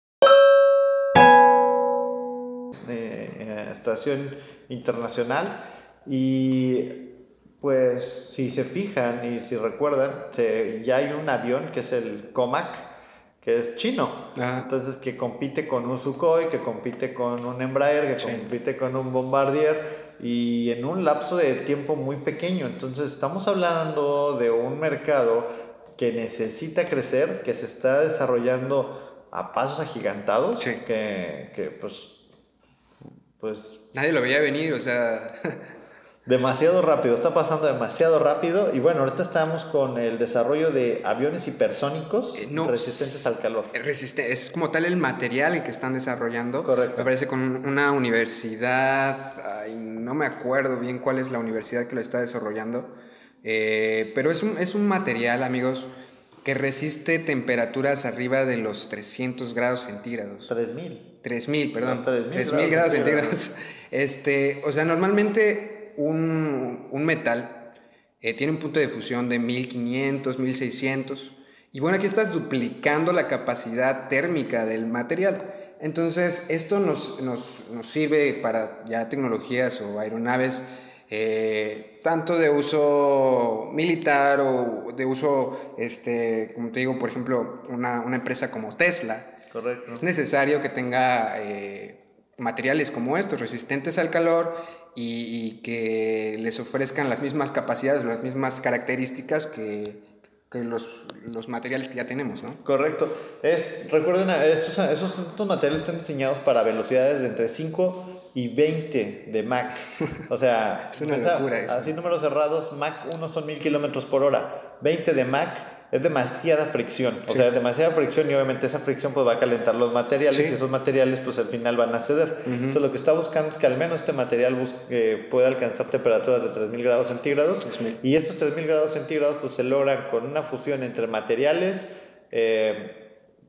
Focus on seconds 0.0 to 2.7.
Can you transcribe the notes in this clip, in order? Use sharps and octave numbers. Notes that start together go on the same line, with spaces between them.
C#5 E6
B3 G#5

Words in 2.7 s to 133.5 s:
eh, estación internacional y pues si se fijan y si recuerdan, ya hay un avión que es el COMAC, que es chino. Entonces, que compite con un Sukhoi, que compite con un Embraer, que compite con un Bombardier y en un lapso de tiempo muy pequeño. Entonces estamos hablando de un mercado que necesita crecer, que se está desarrollando a pasos agigantados, que, que pues, pues... Nadie lo veía venir, o sea... demasiado rápido, está pasando demasiado rápido y bueno, ahorita estamos con el desarrollo de aviones hipersónicos eh, resistentes al calor. es como tal el material que están desarrollando. Correcto. Me parece con una universidad, no me acuerdo bien cuál es la universidad que lo está desarrollando, eh, pero es un, es un material, amigos, que resiste temperaturas arriba de los 300 grados centígrados. 3000. 3000, perdón. 3000 grados centígrados. Este, o sea, normalmente un, metal eh, tiene un punto de fusión de 1500, 1600. Y bueno, aquí estás duplicando la capacidad térmica del material. Entonces, esto nos, sirve para ya tecnologías o aeronaves, eh, tanto de uso militar o de uso, este, como te digo, por ejemplo, una, empresa como Tesla. Correcto. Es necesario que tenga eh, materiales como estos, resistentes al calor y, que les ofrezcan las mismas capacidades, las mismas características que, que los, los, materiales que ya tenemos, ¿no? Correcto. Es, recuerden, estos, esos, estos materiales están diseñados para velocidades de entre 5 y 20 de Mach. O sea, es una locura eso. así números cerrados, Mach 1 son 1000 kilómetros por hora, 20 de Mach es demasiada fricción, o sea, demasiada fricción y obviamente esa fricción pues va a calentar los materiales y esos materiales pues al final van a ceder. Entonces lo que está buscando es que al menos este material eh, pueda alcanzar temperaturas de 3000 grados centígrados y estos 3000 grados centígrados pues se logran con una fusión entre materiales eh,